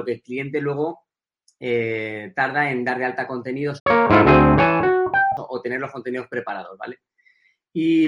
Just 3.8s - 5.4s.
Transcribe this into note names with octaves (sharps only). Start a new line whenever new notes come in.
A#3 C#5
G#2 E4 F4 A4
D2 A3 C4 G#4 G#5
E3 C#5 G#5 A5
F#4
G5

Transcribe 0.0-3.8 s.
que el cliente luego eh, tarda en dar de alta contenidos